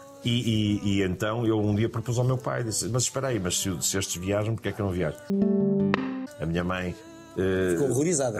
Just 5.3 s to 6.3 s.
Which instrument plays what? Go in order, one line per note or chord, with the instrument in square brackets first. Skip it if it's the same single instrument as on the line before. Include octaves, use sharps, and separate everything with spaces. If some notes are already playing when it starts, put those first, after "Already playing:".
Already playing: [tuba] G3
[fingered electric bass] A3
D3
G2
C4